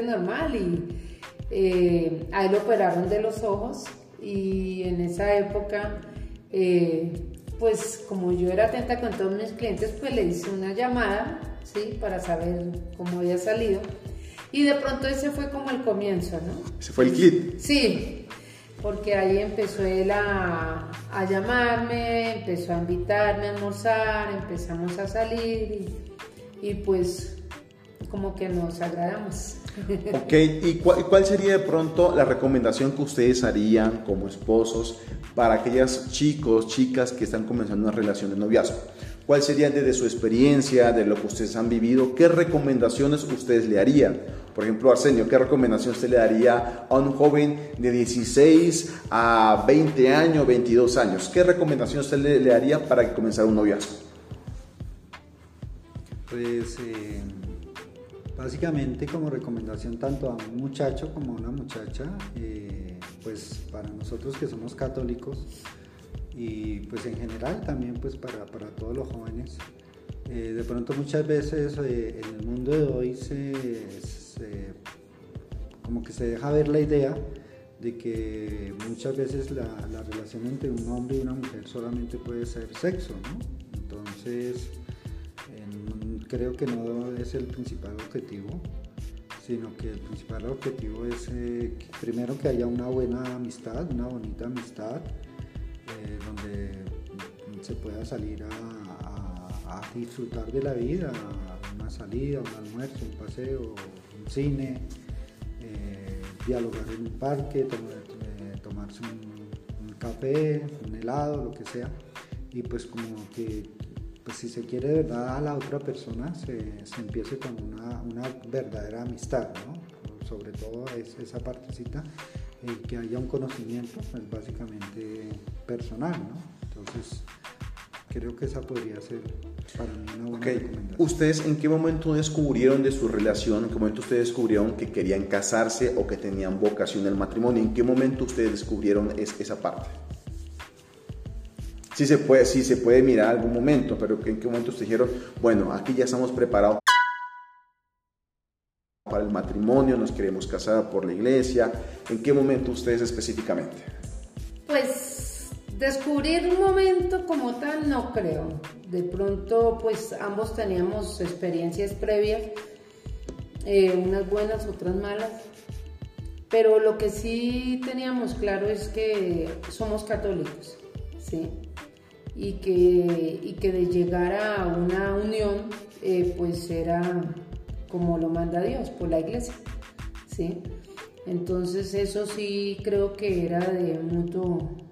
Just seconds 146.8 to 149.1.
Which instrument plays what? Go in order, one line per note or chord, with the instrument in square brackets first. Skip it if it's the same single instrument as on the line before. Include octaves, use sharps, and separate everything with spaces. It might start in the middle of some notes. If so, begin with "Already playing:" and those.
[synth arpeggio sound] B5 F#6 G#6